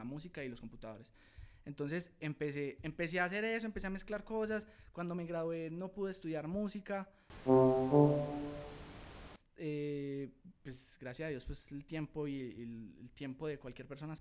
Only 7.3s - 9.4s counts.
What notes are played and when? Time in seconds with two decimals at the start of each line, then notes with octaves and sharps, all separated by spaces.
7.48 C3
7.92 D3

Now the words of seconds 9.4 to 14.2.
eh, pues gracias a Dios, pues el tiempo y el, el tiempo de cualquier persona es